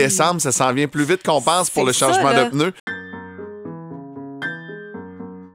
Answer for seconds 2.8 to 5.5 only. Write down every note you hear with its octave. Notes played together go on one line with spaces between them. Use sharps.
F#2 G6 A6
F#2
G#3
E3
C#3
C#3
E3 G6 A6
G#3
F#2
F#2